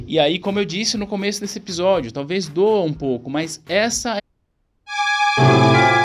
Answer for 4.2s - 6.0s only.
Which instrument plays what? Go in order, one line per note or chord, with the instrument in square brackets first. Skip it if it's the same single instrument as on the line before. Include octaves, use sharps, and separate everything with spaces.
[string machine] G#5 D6
[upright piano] A2 C3 [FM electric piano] F#3 A3
[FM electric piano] C4 F4 F5 [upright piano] B6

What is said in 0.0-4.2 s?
E aí, como eu disse no começo desse episódio, talvez doa um pouco, mas essa